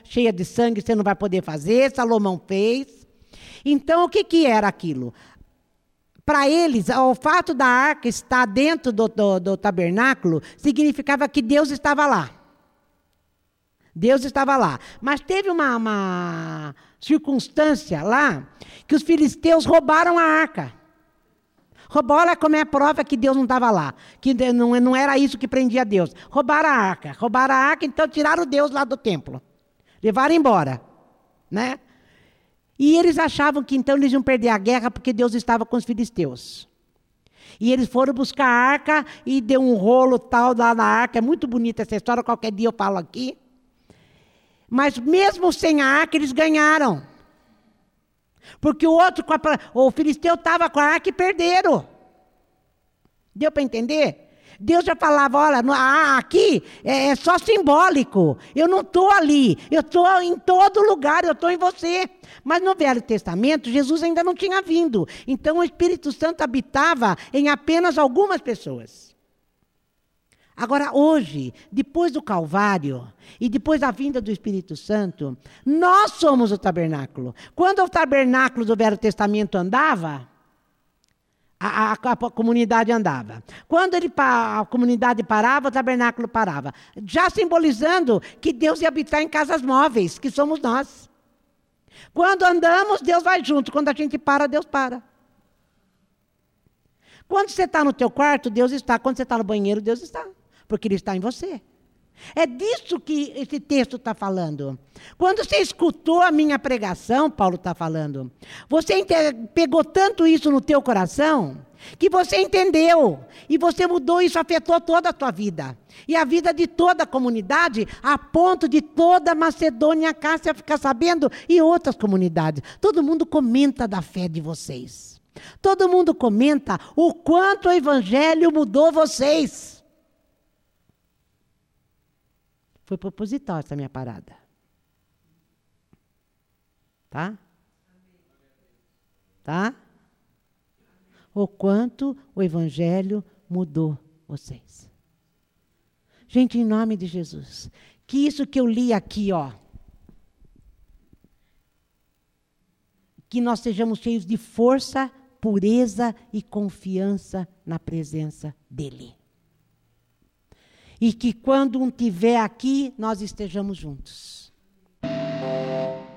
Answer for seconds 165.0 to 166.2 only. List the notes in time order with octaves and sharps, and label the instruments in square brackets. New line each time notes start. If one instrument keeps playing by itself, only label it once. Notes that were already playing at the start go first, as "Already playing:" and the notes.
[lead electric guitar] D#3 G3 [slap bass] B3 C#4 D4 [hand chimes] E5
[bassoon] C3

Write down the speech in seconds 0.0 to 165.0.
cheia de sangue, você não vai poder fazer. Salomão fez. Então, o que, que era aquilo? Para eles, o fato da arca estar dentro do, do, do tabernáculo significava que Deus estava lá. Deus estava lá. Mas teve uma, uma, circunstância lá que os filisteus roubaram a arca. Roubaram, como é a prova que Deus não estava lá. Que não, não era isso que prendia Deus. Roubaram a arca. Roubaram a arca, então tiraram Deus lá do templo. Levaram embora. Né? E eles achavam que então eles iam perder a guerra porque Deus estava com os filisteus. E eles foram buscar a arca e deu um rolo tal lá na arca. É muito bonita essa história, qualquer dia eu falo aqui. Mas mesmo sem a arca, eles ganharam. Porque o outro, o filisteu estava com a arca e perderam. Deu para entender? Deus já falava: olha, aqui é, é só simbólico. Eu não estou ali. Eu estou em todo lugar. Eu estou em você. Mas no Velho Testamento, Jesus ainda não tinha vindo. Então o Espírito Santo habitava em apenas algumas pessoas. Agora, hoje, depois do Calvário e depois da vinda do Espírito Santo, nós somos o tabernáculo. Quando o tabernáculo do Velho Testamento andava, a, a, a, comunidade andava. Quando ele, a comunidade parava, o tabernáculo parava. Já simbolizando que Deus ia habitar em casas móveis, que somos nós. Quando andamos, Deus vai junto. Quando a gente para, Deus para. Quando você está no teu quarto, Deus está. Quando você está no banheiro, Deus está. Porque Ele está em você. É disso que esse texto está falando. Quando você escutou a minha pregação, Paulo está falando, você pegou tanto isso no teu coração que você entendeu e você mudou isso afetou toda a tua vida e a vida de toda a comunidade a ponto de toda a Macedônia Cássia ficar sabendo e outras comunidades. Todo mundo comenta da fé de vocês. Todo mundo comenta o quanto o evangelho mudou vocês. Foi proposital essa minha parada. Tá? Tá? O quanto o Evangelho mudou vocês. Gente, em nome de Jesus, que isso que eu li aqui, ó, que nós sejamos cheios de força, pureza e confiança na presença dEle. E que quando um tiver aqui, nós estejamos juntos.